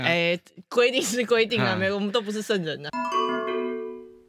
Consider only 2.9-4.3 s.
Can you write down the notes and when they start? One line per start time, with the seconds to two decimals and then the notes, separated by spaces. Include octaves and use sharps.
2.93 B3 B5
3.05 D6
3.12 F#4 A4 C#6
3.29 B3
3.47 F#4 A4